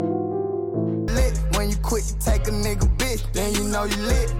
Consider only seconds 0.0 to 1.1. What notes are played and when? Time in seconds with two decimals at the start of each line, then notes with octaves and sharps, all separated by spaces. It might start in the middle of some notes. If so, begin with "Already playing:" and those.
Already playing: G#2 E3 F4
0.10 F#4
0.31 G4
0.53 F4
0.74 A2 E3